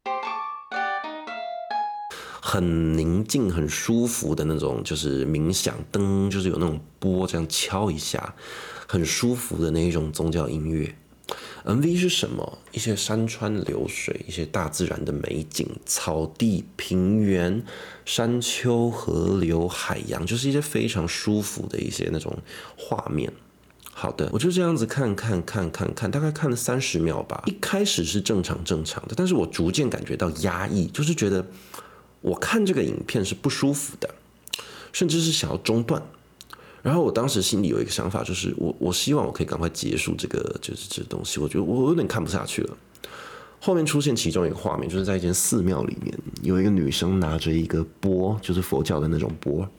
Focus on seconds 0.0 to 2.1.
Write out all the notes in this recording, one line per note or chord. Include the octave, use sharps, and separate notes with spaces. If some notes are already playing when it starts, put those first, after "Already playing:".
G4 C5
A5 C#6 D6
G4 D5 F#5
D#4
E5 F5
G#5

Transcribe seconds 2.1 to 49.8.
很宁静、很舒服的那种，就是冥想灯，就是有那种波这样敲一下，很舒服的那一种宗教音乐。MV 是什么？一些山川流水，一些大自然的美景，草地、平原、山丘、河流、海洋，就是一些非常舒服的一些那种画面。好的，我就这样子看看看看看，大概看了三十秒吧。一开始是正常正常的，但是我逐渐感觉到压抑，就是觉得。我看这个影片是不舒服的，甚至是想要中断。然后我当时心里有一个想法，就是我我希望我可以赶快结束这个就是这东西。我觉得我有点看不下去了。后面出现其中一个画面，就是在一间寺庙里面，有一个女生拿着一个钵，就是佛教的那种钵。